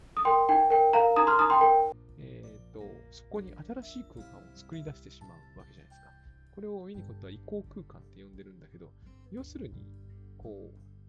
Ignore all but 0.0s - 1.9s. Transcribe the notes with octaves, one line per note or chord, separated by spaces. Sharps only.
D#6
A#4 G5 C6
D#4 G5
A#4 G5
A#4 F5 A#5
D#4 A#5 D#6
C6 F6
D#4 A#5 D#6
G5 C6
A#4 G5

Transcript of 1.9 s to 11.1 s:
え、ー、と、そこに新しい空間を作り出してしまうわけじゃないですか。これをウィニコットは移行空間って呼んでるんだけど、要するに、こう、